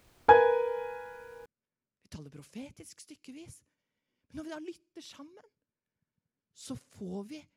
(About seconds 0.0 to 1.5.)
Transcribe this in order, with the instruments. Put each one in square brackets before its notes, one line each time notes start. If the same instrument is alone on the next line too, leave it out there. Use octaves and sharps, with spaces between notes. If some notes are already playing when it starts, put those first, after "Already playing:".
[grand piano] A#4 B4 G#5 G#6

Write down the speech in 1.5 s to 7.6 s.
Vi taler profetisk stykkevis. Når vi da lytter sammen, så får vi